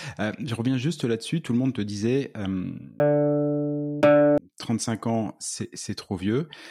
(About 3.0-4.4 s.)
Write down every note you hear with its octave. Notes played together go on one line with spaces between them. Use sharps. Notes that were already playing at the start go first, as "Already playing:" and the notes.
Already playing: D3
D3